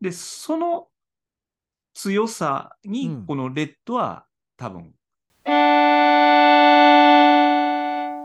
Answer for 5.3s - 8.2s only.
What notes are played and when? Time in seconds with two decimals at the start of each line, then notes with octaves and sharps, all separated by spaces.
5.48 D4 F#5